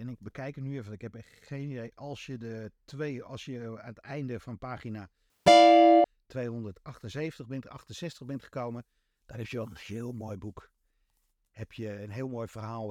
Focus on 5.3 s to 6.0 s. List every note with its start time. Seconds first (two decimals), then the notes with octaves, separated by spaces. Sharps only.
5.46 E4 D5 F5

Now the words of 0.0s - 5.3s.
en ik bekijk het nu even, ik heb echt geen idee. Als je de twee, als je aan het einde van pagina